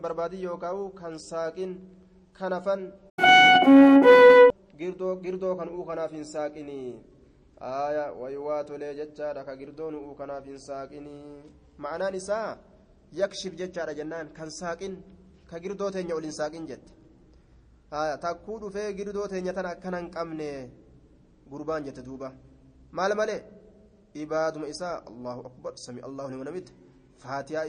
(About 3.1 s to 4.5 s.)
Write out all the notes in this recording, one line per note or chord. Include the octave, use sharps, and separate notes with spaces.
F#5
C#4
B4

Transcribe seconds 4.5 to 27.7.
girdoo kan uu kanaaf hin saaqinii aaya waywaa tolee jechaadha ka girdoon uu kanaaf hin saaqinii ma'anaan isaa yakshif jechaadha jennaan kan saaqin ka girdoo teenya ol hin saaqin jette aaya takkuu dhufee girdoo teenya tana akkana hin qabne gurbaan jette duuba maal malee ibaaduma isaa allahu akbar sami allahu liman faatiyaa